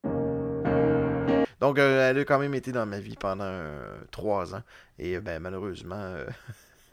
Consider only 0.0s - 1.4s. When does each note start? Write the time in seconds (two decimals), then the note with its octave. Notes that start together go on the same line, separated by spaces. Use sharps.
0.04 F1 D#2 D#3 A#3 C#4
0.65 F1 D#2 D#3 A#3 C#4
1.28 D#3 A#3 C#4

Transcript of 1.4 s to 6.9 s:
Donc euh, elle a quand même été dans ma vie pendant trois ans. Et ben malheureusement,